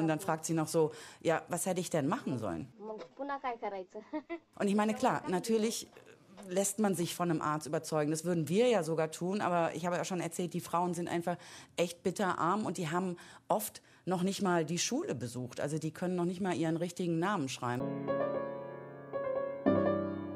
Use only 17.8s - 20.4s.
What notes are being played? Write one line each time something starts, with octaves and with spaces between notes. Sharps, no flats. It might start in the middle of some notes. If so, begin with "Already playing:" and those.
Already playing: C#3 F3 A3 C#5
C#5
D5
C#5
C#5
C5
C#5
G2 E3 G3 D5
C#5
D5